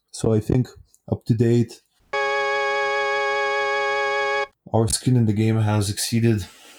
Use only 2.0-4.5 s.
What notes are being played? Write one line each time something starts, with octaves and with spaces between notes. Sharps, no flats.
G#4 C#5